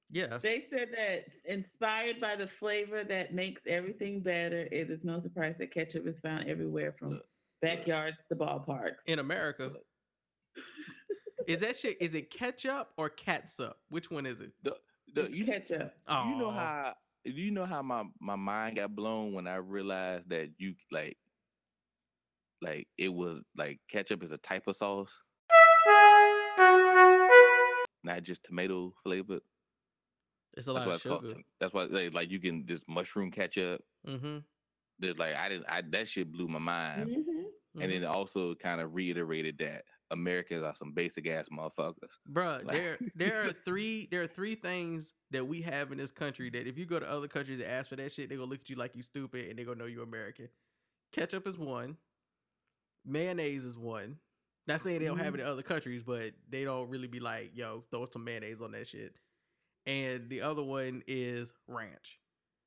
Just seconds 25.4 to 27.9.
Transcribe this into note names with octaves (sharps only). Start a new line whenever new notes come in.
E5
G#4
F#4
F#4
B4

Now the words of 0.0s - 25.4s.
Yes. They said that inspired by the flavor that makes everything better, it is no surprise that ketchup is found everywhere from backyards to ballparks. in America. Is that shit? Is it ketchup or catsup? Which one is it? The, It's you, ketchup. you know how do you know how my my mind got blown when I realized that you like like it was like ketchup is a type of sauce,